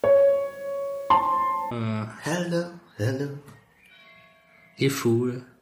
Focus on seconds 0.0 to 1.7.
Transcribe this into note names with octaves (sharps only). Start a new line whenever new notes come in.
C#5
A5 C6